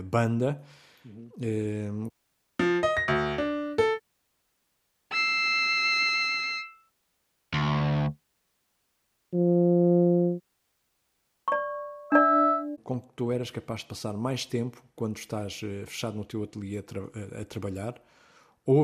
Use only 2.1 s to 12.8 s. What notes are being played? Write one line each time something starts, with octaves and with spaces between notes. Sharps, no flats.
F3
D#5
A#6
D2
D4
A4
E6 C7
D2
F3
D5 C#6
D4 D5 E5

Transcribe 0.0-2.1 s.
a banda. Uhum.